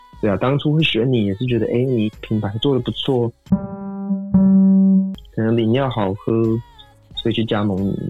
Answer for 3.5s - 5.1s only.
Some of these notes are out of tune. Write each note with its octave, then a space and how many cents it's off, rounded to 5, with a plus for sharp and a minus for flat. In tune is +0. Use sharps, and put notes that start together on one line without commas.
G3 +5
G3 -30